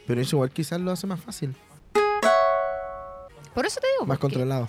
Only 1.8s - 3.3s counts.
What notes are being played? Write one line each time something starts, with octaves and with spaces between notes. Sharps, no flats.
G#4 G#5
C#5 E5 F#5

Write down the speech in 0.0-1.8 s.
Pero eso igual quizás lo hace más fácil.